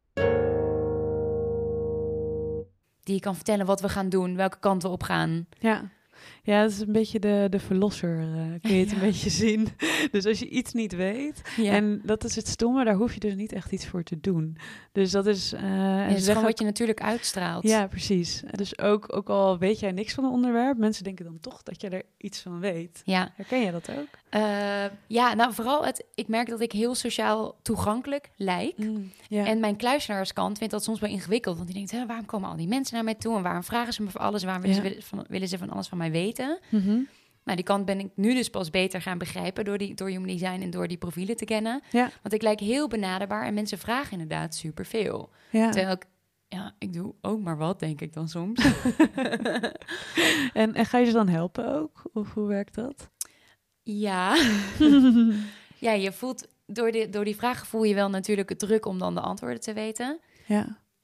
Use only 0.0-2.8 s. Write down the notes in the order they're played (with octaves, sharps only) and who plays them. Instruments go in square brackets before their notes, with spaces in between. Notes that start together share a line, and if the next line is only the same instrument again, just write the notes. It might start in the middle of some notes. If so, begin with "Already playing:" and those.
[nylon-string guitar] D#2 G#2 D#3 A4 C#5